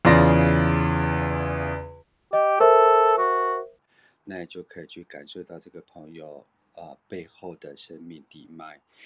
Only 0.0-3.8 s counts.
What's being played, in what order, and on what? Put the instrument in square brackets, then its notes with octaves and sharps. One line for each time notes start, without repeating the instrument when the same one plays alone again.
[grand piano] E2 C#3 F4 D5 C6 A#6
[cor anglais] G4 [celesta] D#5
[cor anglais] A4 [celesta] A#4 C5 E5
[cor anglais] F#4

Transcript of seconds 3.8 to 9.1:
那就可以去感受到这个朋友。呃，背后的生命地脉，